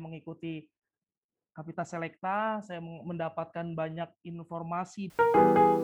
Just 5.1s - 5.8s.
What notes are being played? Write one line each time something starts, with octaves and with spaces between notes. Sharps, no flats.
A#4
E3 G3 B3 G#4
G#4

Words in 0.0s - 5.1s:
mengikuti Kapita Selekta, saya mendapatkan banyak informasi